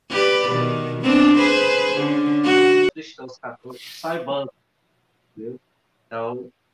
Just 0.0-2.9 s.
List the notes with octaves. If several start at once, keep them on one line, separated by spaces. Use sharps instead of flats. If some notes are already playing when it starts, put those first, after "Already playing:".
G4 B4 D5
B2 D#3
B3 C4 D4
G#4 B4 C5
D3 C#4
F#4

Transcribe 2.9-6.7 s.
cristãos católicos, saibamos. Viu? Então,